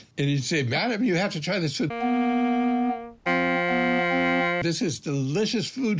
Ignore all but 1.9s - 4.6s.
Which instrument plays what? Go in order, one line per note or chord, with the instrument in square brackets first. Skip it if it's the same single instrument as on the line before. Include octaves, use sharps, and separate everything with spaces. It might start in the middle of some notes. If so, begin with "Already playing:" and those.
Already playing: [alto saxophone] A#3
[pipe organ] B3
[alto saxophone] F3 [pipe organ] C4
[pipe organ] B3
C4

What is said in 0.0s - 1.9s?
And he'd say, Madam, you have to try this food.